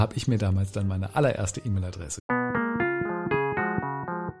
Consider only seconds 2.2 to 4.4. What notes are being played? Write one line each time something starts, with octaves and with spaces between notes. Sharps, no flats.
B2 B3
G#3 A#3
C#3 F4
F3 G#3
C#3 G#4
F3 G#3 F#4
C#3
F3 G#3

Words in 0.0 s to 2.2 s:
habe ich mir damals dann meine allererste E-Mail-Adresse